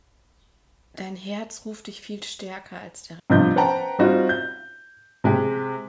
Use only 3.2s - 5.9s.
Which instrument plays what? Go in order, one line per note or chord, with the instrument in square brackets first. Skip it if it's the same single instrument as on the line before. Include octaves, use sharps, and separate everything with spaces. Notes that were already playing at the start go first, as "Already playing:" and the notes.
[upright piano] G2 C3 F3 B3 D#5 G6
B4 C5 F#5 G5 A5 A#5
G3 C4 D#4 F4 F#4
G6
C3 G#3 G4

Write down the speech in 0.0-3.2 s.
dein Herz ruft dich viel stärker als der